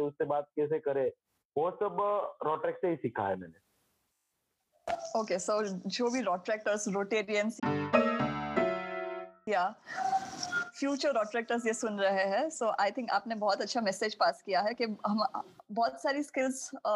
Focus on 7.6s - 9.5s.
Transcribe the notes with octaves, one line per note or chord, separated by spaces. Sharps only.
G2 D3
A3 A#3 C#5 D#5 E6 D#7
D2
F#3 F4 E5